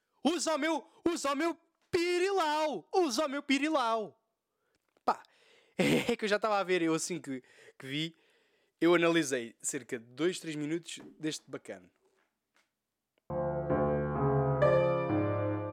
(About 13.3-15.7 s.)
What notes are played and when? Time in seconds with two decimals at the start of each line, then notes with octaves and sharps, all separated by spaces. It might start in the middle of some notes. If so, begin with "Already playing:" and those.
Already playing: D2 F3
13.70 D2
14.15 C#3
14.62 F3 D5
15.09 G#2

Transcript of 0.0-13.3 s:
Usa o meu, usa o meu pirilau. Usa o meu pirilau. É que eu já estava a ver, eu assim que, que vi, eu analisei cerca de 2, 3 minutos deste bacana.